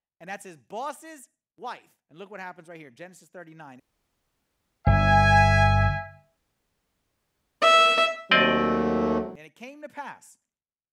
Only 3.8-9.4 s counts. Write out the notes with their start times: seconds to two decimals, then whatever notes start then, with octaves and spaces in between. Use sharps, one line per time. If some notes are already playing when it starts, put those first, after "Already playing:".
4.87 G1 E5 G#5
7.62 E5
8.31 D#2 F#3 A3 C4 D5 D#5